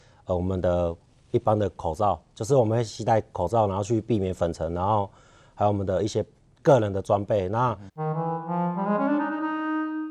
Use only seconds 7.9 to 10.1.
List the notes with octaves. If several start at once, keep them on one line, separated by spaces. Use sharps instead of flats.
D#3
E3
F3
G3
G#3
C#4
D4
D#4
D#4
D#4